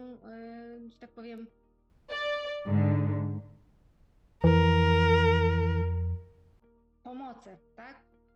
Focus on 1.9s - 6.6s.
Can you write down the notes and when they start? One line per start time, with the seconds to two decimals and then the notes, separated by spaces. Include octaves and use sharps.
2.12 D5
2.66 G#2 D3
4.44 F2 E3 A#4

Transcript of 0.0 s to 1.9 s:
e, że tak powiem,